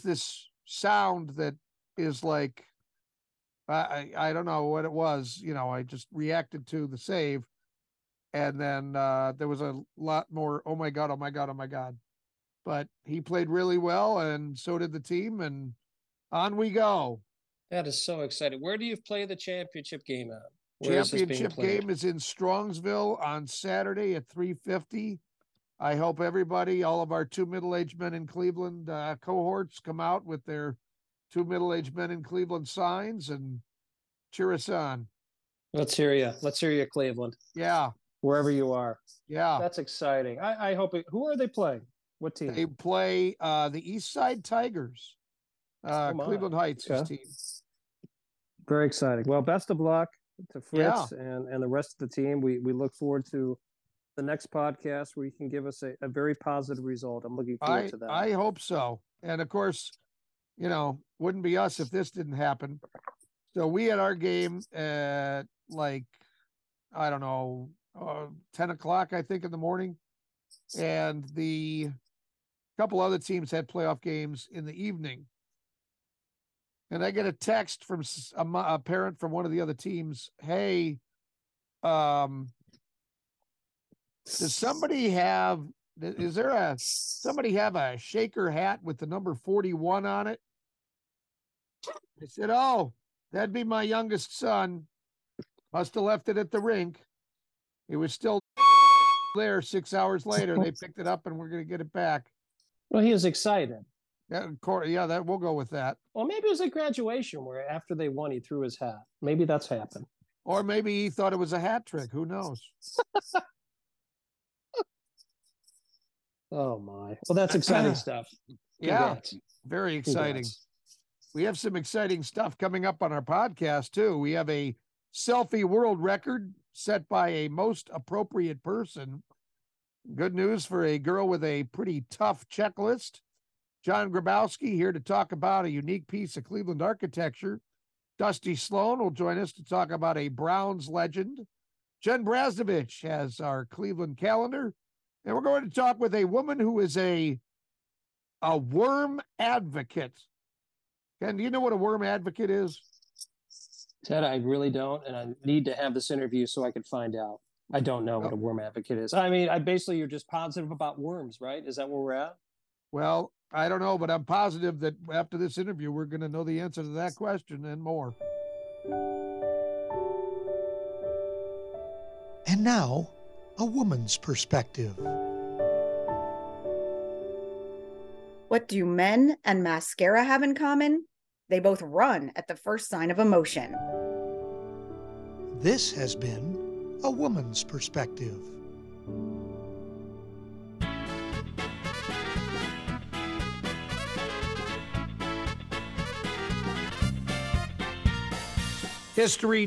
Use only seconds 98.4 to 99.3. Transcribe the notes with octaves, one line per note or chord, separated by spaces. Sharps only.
C#6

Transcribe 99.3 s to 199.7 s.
there. Six hours later, they picked it up, and we're going to get it back." Well, he was excited. Yeah, of course, yeah, that we'll go with that. Well, maybe it was at graduation where after they won, he threw his hat. Maybe that's happened. Or maybe he thought it was a hat trick. Who knows? oh my! Well, that's exciting stuff. Congrats. Yeah, very exciting. Congrats. We have some exciting stuff coming up on our podcast too. We have a selfie world record set by a most appropriate person. Good news for a girl with a pretty tough checklist. John Grabowski here to talk about a unique piece of Cleveland architecture. Dusty Sloan will join us to talk about a Browns legend. Jen Brasnovich has our Cleveland calendar. And we're going to talk with a woman who is a a worm advocate. Ken, do you know what a worm advocate is? Ted, I really don't, and I need to have this interview so I can find out. I don't know what a oh. worm advocate is. I mean, I basically you're just positive about worms, right? Is that where we're at? Well, I don't know, but I'm positive that after this interview, we're going to know the answer to that question and more. And now, a woman's perspective. What do men and mascara have in common? They both run at the first sign of emotion. This has been A Woman's Perspective. History